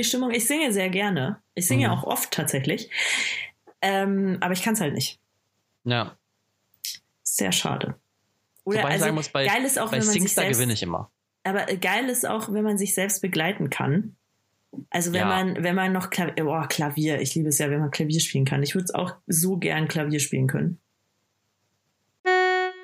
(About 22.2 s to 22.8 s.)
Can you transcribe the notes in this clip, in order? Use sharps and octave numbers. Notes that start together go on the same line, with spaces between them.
F#4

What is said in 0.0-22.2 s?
Stimmung. Ich singe sehr gerne. Ich singe Mhm. auch oft tatsächlich. Ähm, aber ich kann es halt nicht. Ja. Sehr schade. Oder Wobei ich also, sagen muss, bei, geil ist auch, bei wenn man sich Singstar selbst, gewinne ich immer. aber geil ist auch, wenn man sich selbst begleiten kann. Also wenn Ja. man, wenn man noch Klavier, oh, Klavier, ich liebe es ja, wenn man Klavier spielen kann. Ich würde es auch so gern Klavier spielen können.